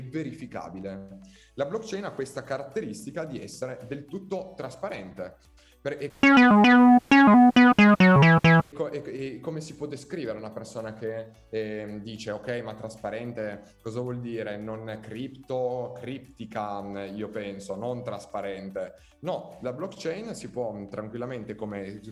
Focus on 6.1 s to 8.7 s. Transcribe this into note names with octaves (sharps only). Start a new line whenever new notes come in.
C#4
B3
G#3
B3
C#4
G#3
B3
B3
G#3
F#3
C#3
E3
E3